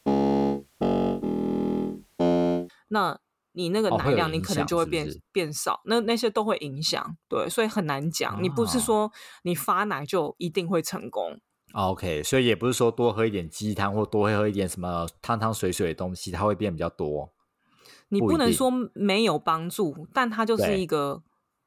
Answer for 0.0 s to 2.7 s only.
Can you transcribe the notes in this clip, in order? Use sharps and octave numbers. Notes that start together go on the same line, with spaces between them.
C#2
F#1
E1
F2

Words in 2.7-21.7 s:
那你那个奶量，你可能就会变变少，那那些都会影响，对，所以很难讲。你不是说你发奶就一定会成功？OK，所以也不是说多喝一点鸡汤或多喝一点什么汤汤水水的东西，它会变比较多。你不能说没有帮助，但它就是一个